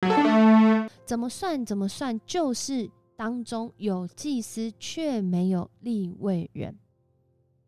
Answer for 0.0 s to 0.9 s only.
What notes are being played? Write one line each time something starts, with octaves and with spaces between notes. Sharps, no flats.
F#3
A4
D4
A3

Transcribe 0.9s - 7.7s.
怎么算怎么算，就是当中有祭司却没有立位人，